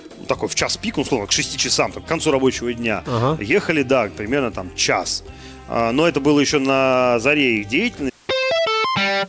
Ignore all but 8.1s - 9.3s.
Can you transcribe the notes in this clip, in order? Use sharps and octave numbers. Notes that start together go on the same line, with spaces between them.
C5
E5
A4
C6
G3